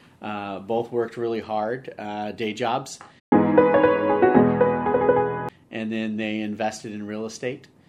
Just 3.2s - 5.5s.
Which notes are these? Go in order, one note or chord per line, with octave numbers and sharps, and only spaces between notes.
G#2 E3 G#3 B3 G#4
B4
C#5
B4
G#4
F#4
E2 B2 G#3 B3 G#4
B4
G#4
B4
G#4
B4
G#4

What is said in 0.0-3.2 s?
uh, both worked really hard, uh, day jobs,